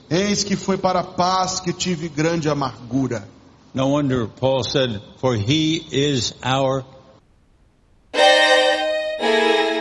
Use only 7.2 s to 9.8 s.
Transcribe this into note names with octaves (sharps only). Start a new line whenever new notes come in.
D#4 C5 D5 G5 G6 A#6
D#5
A#3 E4 G#4 A4 G#5 A#6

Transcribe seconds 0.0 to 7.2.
Eis que foi para a paz que tive grande amargura. No wonder Paul said, For he is our